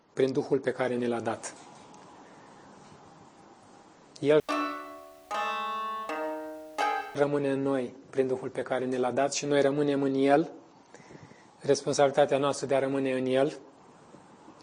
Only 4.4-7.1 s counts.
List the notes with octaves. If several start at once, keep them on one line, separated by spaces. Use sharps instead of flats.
D4 F#4 E5
G#3 A3
D#3
G#4 A4 F#5 G5